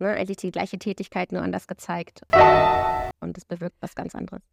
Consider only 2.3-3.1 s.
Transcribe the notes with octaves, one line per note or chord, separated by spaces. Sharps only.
F#4 D#5 E5 A5